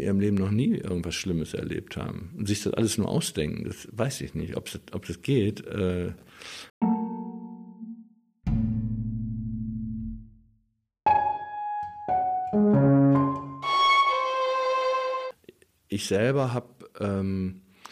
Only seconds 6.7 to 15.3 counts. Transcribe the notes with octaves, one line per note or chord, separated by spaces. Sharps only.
F#3 A3 A#3
E1 A2
G#5
F#5
G#3
C#3
C6
C#6
C5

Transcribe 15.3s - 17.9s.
ich selber habe ähm,